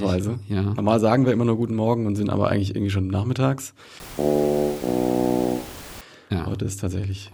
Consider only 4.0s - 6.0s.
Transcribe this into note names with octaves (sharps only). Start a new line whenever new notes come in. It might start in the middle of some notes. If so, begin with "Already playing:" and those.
D2
B1